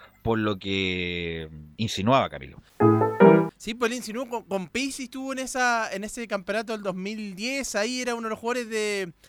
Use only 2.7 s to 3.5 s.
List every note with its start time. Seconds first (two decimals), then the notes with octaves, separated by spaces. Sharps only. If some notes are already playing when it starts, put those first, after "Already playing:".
2.80 A2 G#4
3.01 A4
3.20 E3 G3 A#4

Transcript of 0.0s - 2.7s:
por lo que insinuaba Camilo.